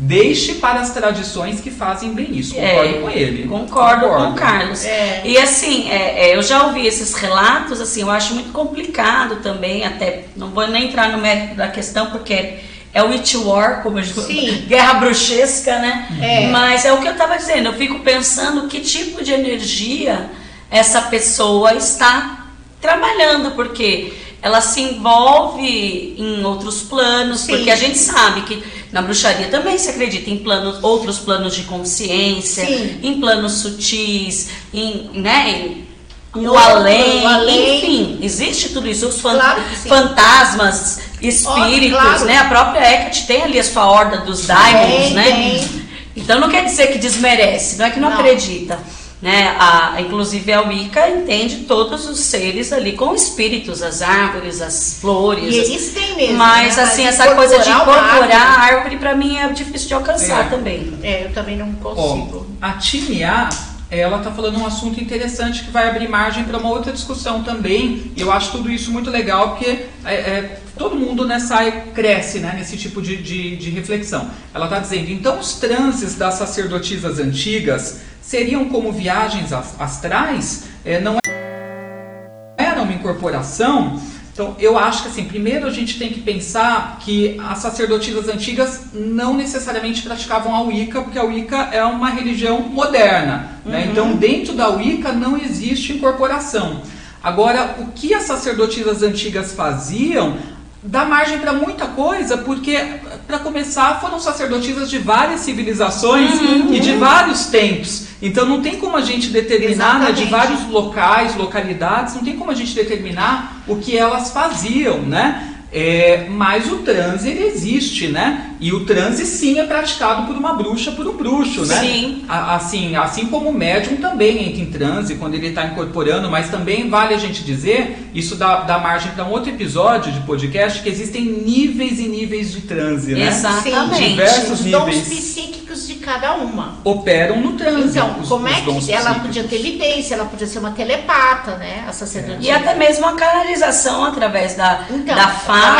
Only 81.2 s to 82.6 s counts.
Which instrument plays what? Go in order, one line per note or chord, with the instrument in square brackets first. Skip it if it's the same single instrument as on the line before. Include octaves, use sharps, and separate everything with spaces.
[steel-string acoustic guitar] A2 E4 C#5 [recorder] G3 [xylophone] B6